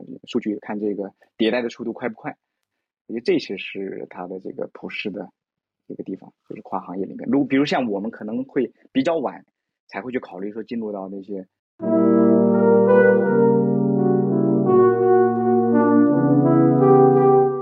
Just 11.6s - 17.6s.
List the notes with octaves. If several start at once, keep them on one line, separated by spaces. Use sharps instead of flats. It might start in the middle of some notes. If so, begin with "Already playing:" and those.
A#2 G3 A#3 E4
A#4
B4
C#3 G3 A#3 A#4
F#4
E4
A#2 A#3 F#4
F#4
F#4
D4
C#3 E3 B3 D4
E4
G4
G4